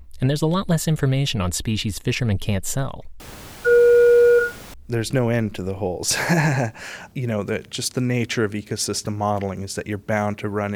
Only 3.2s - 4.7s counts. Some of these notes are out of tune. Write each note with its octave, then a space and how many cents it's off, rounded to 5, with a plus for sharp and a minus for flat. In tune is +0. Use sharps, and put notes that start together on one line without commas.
A#4 +45